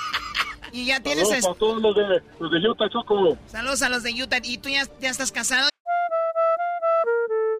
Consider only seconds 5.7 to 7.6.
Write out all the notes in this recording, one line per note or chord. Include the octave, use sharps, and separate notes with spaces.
F5
E5
E5
F5
E5
A#4
A4